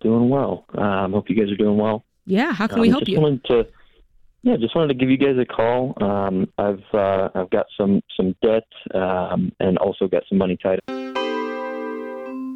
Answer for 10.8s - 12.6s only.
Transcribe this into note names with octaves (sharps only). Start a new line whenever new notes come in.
C4 G4
B3 D#4 G4 A4 C5 B5
C4